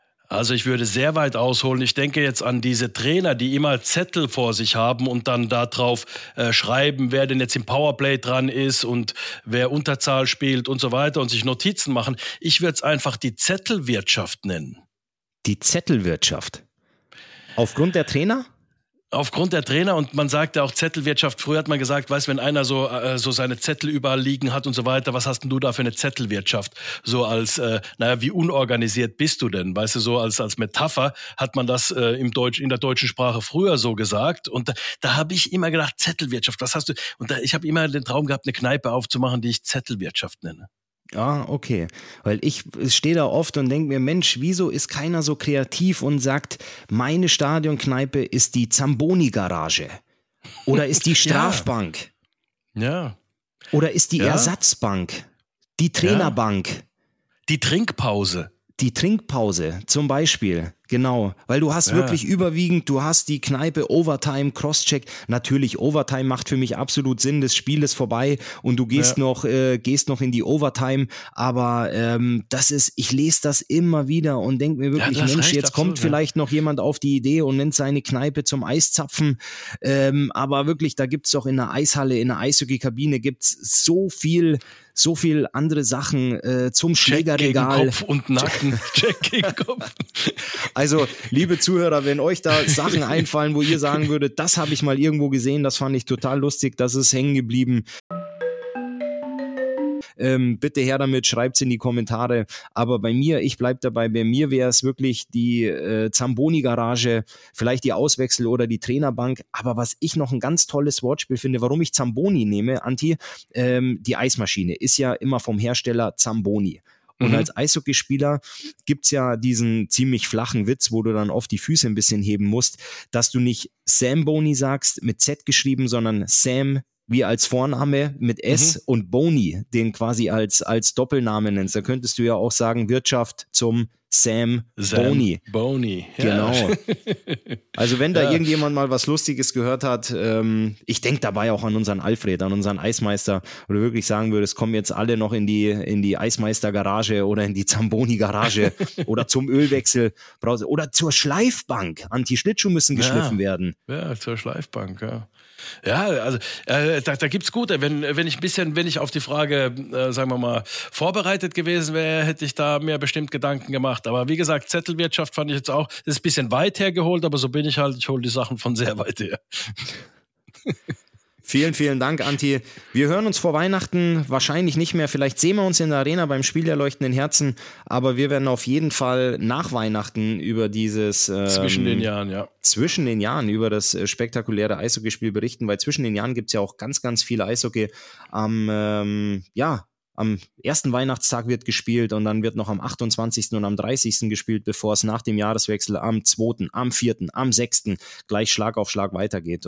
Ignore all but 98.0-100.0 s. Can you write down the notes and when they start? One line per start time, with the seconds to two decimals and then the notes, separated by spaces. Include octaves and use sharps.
98.11 F3
98.41 B4
98.62 B4
98.75 B3
99.01 D5
99.23 C4
99.39 C#5
99.57 C5
99.77 D4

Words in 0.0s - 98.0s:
Also ich würde sehr weit ausholen. Ich denke jetzt an diese Trainer, die immer Zettel vor sich haben und dann darauf äh, schreiben, wer denn jetzt im Powerplay dran ist und wer Unterzahl spielt und so weiter und sich Notizen machen. Ich würde es einfach die Zettelwirtschaft nennen. Die Zettelwirtschaft. Aufgrund der Trainer? Aufgrund der Trainer und man sagt ja auch Zettelwirtschaft. Früher hat man gesagt, weißt, wenn einer so äh, so seine Zettel überall liegen hat und so weiter, was hast denn du da für eine Zettelwirtschaft? So als, äh, naja, wie unorganisiert bist du denn? Weißt du, so als als Metapher hat man das äh, im Deutsch in der deutschen Sprache früher so gesagt und da, da habe ich immer gedacht Zettelwirtschaft. Was hast du? Und da, ich habe immer den Traum gehabt, eine Kneipe aufzumachen, die ich Zettelwirtschaft nenne. Ah, okay. Weil ich stehe da oft und denke mir, Mensch, wieso ist keiner so kreativ und sagt, meine Stadionkneipe ist die Zamboni-Garage oder ist die Strafbank? ja. ja. Oder ist die ja. Ersatzbank? Die Trainerbank? Ja. Die Trinkpause. Die Trinkpause zum Beispiel. Genau, weil du hast ja. wirklich überwiegend, du hast die Kneipe Overtime, Crosscheck. Natürlich, Overtime macht für mich absolut Sinn. Das Spiel ist vorbei und du gehst ja. noch, äh, gehst noch in die Overtime. Aber ähm, das ist, ich lese das immer wieder und denke mir wirklich, ja, Mensch, jetzt absolut, kommt vielleicht noch jemand auf die Idee und nennt seine Kneipe zum Eiszapfen. Ähm, aber wirklich, da gibt's doch in der Eishalle, in der Eishockeykabine gibt's so viel so viel andere Sachen äh, zum Schlägerregal. Check Kopf und Nacken. Check gegen Kopf. Also, liebe Zuhörer, wenn euch da Sachen einfallen, wo ihr sagen würdet, das habe ich mal irgendwo gesehen, das fand ich total lustig, das ist hängen geblieben,